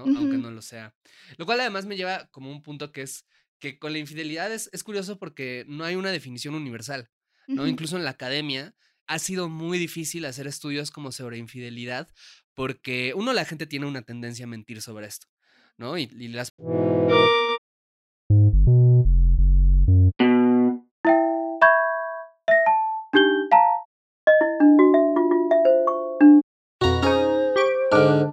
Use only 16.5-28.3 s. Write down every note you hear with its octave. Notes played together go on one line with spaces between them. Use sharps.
G#2 B2 E3
A#4 D6
G#2
G1
B2
F1
F#1
F#2
B2
E4 E5 G5
E5 B5 C#6 G6 G#6
E5 A#6
A5
D4 D#4 G4 G6 G7
F5 A5 A#5
D#5
E4
D4
F#4
E5
F4
F4
E5
C5
C#6
D4
F2 B2 F#4 A#5
C#4 D#4 G#4 C5 A#5
G4 C#6 D7
G#2 D3 D4 F6